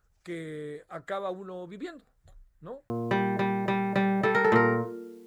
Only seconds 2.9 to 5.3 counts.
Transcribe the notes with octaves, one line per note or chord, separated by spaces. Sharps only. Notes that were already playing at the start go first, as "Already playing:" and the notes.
Already playing: A#2
G3
G3
G3
G3
G3 A4
A#4
A4
A#2 A#4